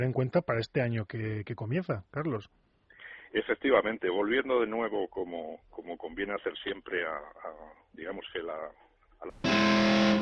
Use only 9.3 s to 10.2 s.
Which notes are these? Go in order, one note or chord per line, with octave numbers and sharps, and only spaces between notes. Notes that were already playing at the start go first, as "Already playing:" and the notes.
G#3 E4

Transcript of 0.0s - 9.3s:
en cuenta para este año que, comienza. Carlos. Efectivamente, volviendo de nuevo, como, como conviene hacer siempre, a digamos que la, al